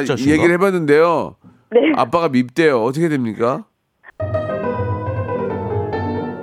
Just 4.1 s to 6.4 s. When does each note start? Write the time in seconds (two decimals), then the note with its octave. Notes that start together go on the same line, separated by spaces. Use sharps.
4.20 G#1 D#5
4.34 D#3 D#5
4.48 G3 C5
4.63 G#2 B4
4.78 G#1
4.92 D#3
5.06 G#1 C5
5.16 D#3 C5
5.28 B4
5.35 G3 A#4
5.49 G2 A4
5.64 G#1
5.70 G#4
5.78 D#3
5.92 G1 A4
6.06 D3
6.14 A#4
6.20 F#3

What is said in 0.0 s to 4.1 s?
진짜신가? 얘기를 해봤는데요. 네. 아빠가 밉대요. 어떻게 됩니까?